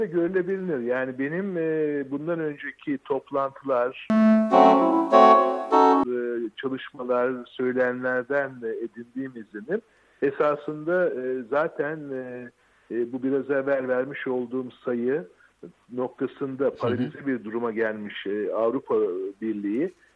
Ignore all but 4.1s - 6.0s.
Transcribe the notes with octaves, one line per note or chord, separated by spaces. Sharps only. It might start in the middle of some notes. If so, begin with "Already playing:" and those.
Already playing: A3
F#3 A3 C4 C#4 F#4
E4
E4
A3 C4 F#4 C#5
C#4 D#4 F#4 A4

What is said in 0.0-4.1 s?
de görülebilir. Yani benim e, bundan önceki toplantılar,